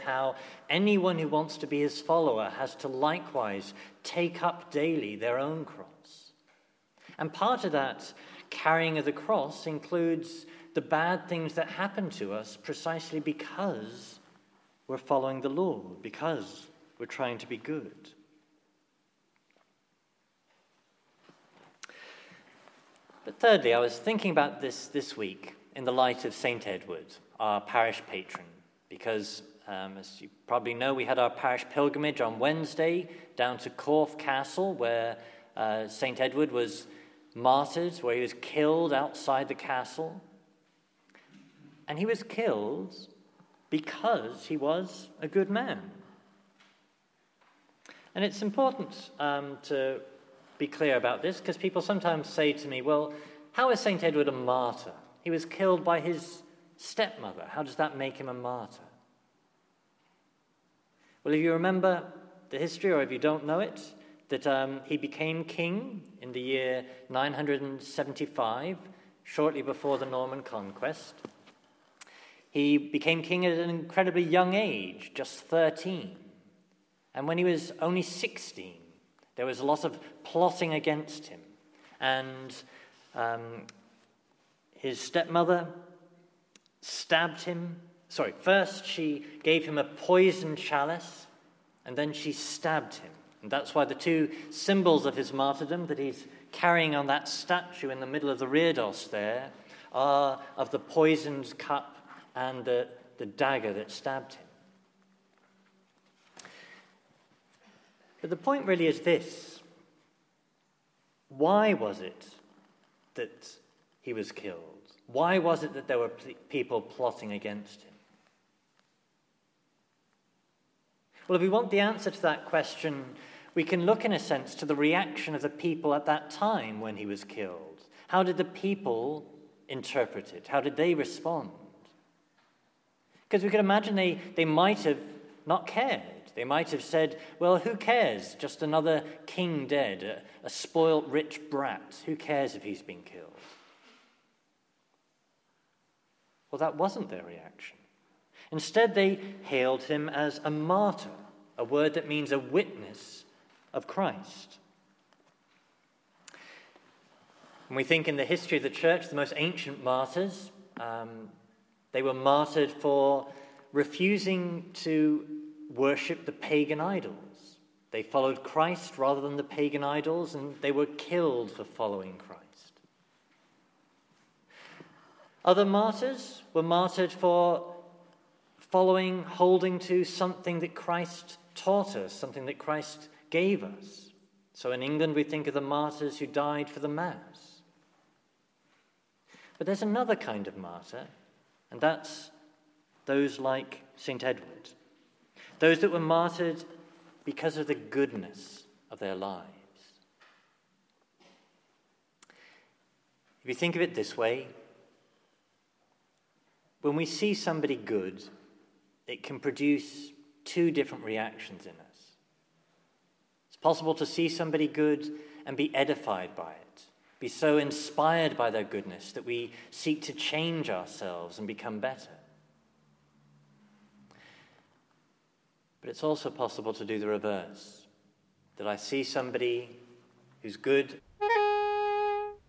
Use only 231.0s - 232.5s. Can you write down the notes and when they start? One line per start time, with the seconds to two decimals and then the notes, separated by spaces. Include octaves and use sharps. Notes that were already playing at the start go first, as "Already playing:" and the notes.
231.21 G#4
231.29 A#4
231.36 G#4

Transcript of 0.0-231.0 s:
how anyone who wants to be his follower has to likewise take up daily their own cross. And part of that carrying of the cross includes the bad things that happen to us precisely because we're following the law, because we're trying to be good. But thirdly, I was thinking about this this week in the light of St. Edward, our parish patron, because um, as you probably know, we had our parish pilgrimage on Wednesday down to Corfe Castle, where uh, St. Edward was martyred, where he was killed outside the castle. And he was killed because he was a good man. And it's important um, to be clear about this because people sometimes say to me, well, how is St. Edward a martyr? He was killed by his stepmother. How does that make him a martyr? Well, if you remember the history, or if you don't know it, that um, he became king in the year 975, shortly before the Norman conquest. He became king at an incredibly young age, just 13. And when he was only 16, there was a lot of plotting against him. And um, his stepmother stabbed him. Sorry, first she gave him a poisoned chalice, and then she stabbed him. And that's why the two symbols of his martyrdom that he's carrying on that statue in the middle of the reredos there are of the poisoned cup and the, the dagger that stabbed him. But the point really is this why was it that he was killed? Why was it that there were people plotting against him? Well, if we want the answer to that question, we can look, in a sense, to the reaction of the people at that time when he was killed. How did the people interpret it? How did they respond? Because we could imagine they, they might have not cared. They might have said, well, who cares? Just another king dead, a, a spoilt rich brat. Who cares if he's been killed? Well, that wasn't their reaction. Instead, they hailed him as a martyr, a word that means a witness of Christ. When we think in the history of the church, the most ancient martyrs, um, they were martyred for refusing to worship the pagan idols. They followed Christ rather than the pagan idols, and they were killed for following Christ. Other martyrs were martyred for following, holding to something that Christ taught us, something that Christ gave us. So in England, we think of the martyrs who died for the Mass. But there's another kind of martyr, and that's those like St. Edward, those that were martyred because of the goodness of their lives. If you think of it this way, when we see somebody good, it can produce two different reactions in us. It's possible to see somebody good and be edified by it, be so inspired by their goodness that we seek to change ourselves and become better. But it's also possible to do the reverse that I see somebody who's good,